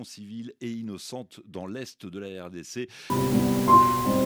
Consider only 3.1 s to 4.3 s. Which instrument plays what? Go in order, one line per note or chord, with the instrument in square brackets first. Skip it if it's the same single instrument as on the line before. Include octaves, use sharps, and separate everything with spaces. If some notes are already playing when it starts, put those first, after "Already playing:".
Already playing: [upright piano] C3 G3 B3 B5
G3 B3
B2 C6
G3 C4 D#4